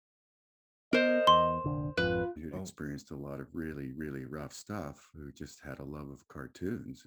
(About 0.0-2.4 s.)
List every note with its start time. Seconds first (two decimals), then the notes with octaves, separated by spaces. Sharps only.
0.93 B3 A#4 C5 D#5
1.27 E2 C6
1.64 F1 A#1 D3
1.97 G#1 F2 F4 B4